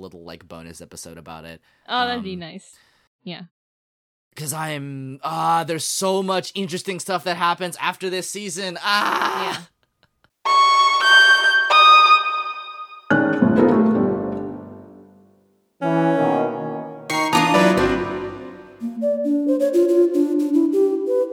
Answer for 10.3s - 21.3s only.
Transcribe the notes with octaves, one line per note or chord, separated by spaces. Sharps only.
C#6
G6
D#6
D#3 G#3 C#4 D4 F#6
G1 C#2 A2
B3 D#4 F4 A4 A#4 C5
A3 G4 A4
G1 D4 G4
E3 C#4
B2 D#3 A#3
D#3 D#4 A#5 C#6 C7
E3 D4 F4 A5 A#5 D6 D#6
F#3 E4 B4 D5
G1 C4 D4 F#4 C5 D5
A#3
D5
D4
C5
C#5
F4
F4
D4
D4
E4
G4
B4